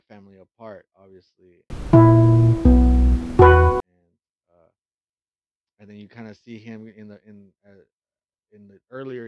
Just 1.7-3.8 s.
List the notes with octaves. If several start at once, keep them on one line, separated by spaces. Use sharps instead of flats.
A#2 E4
B1 B3
E2 F#4 B4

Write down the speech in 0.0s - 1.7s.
family apart, obviously.